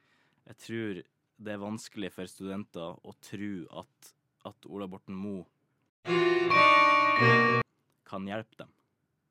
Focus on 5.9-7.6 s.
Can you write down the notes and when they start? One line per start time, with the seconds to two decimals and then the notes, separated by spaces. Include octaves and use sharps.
6.06 E3 F4 F#4
6.50 D4 D#4 C#6 D7
7.16 B2 A#3 A#6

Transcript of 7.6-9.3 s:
kan hjelpe dem.